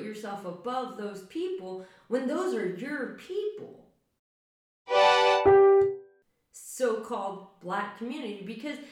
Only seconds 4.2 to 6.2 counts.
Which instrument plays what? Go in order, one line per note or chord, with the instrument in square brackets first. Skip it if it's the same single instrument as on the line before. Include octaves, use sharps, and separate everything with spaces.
[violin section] G4 B4 D5 F#5 A5
[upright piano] G4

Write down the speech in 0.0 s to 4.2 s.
yourself above those people when those are your people